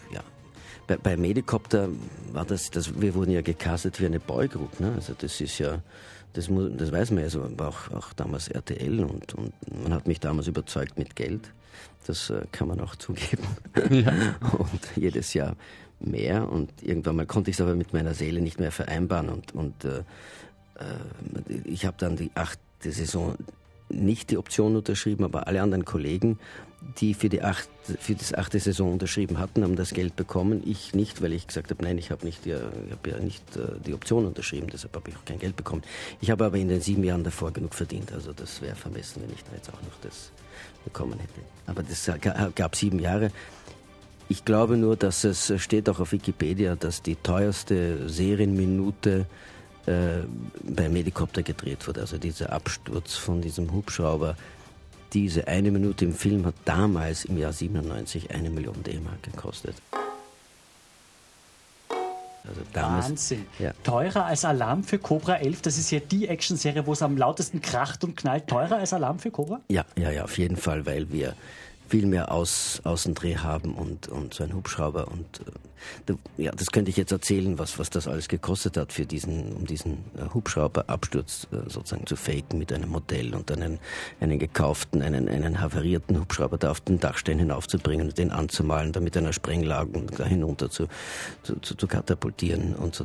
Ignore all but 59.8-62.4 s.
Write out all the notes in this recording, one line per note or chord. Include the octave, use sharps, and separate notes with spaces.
C4 G#4
F#4 A#4